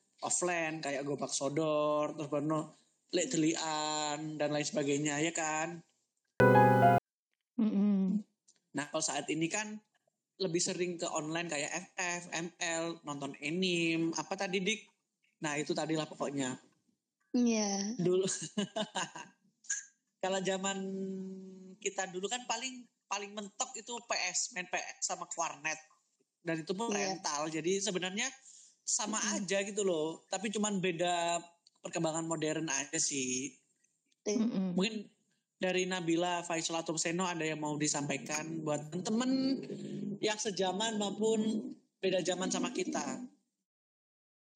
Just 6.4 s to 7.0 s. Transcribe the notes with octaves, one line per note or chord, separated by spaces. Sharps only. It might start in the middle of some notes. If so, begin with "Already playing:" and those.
Already playing: B2 G3 C4 G#4 B4
G#5
F5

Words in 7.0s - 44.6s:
Mm-mm. Nah kalau saat ini kan lebih sering ke online kayak FF, ML, nonton anime, apa tadi Dik? Nah itu tadilah pokoknya. Iya. dulu kalau zaman kita dulu kan paling paling mentok itu PS main PS sama warnet. Dan itu pun Iya. rental. Jadi sebenarnya sama aja gitu loh. Tapi cuman beda perkembangan modern aja sih. Mm-mm. mungkin dari Nabila Faisal atau Seno ada yang mau disampaikan buat temen-temen yang sejaman maupun beda zaman sama kita